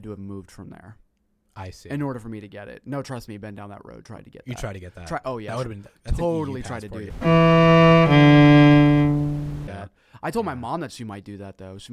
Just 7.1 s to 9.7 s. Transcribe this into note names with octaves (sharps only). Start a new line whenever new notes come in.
E3
D3